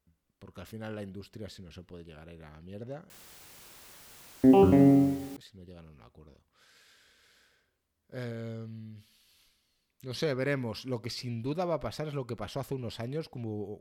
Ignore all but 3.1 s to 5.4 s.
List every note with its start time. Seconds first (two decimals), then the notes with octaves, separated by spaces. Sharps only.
4.44 C3
4.53 G3
4.63 F#2
4.72 C#3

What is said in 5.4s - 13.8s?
si no llegan a un acuerdo. Em, no sé, veremos. Lo que sin duda va a pasar es lo que pasó hace unos años, como